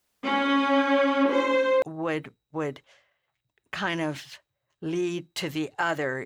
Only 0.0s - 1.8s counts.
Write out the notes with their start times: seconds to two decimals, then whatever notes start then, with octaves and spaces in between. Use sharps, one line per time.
0.23 C#4
1.31 C5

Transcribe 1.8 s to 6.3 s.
would would kind of lead to the other.